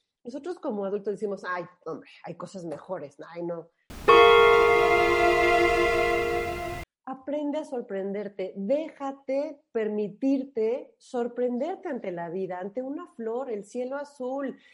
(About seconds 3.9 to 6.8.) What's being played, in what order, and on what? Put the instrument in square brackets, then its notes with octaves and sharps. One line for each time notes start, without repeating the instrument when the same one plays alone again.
[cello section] F4 E5 F5 [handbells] G#4 A#4 C#6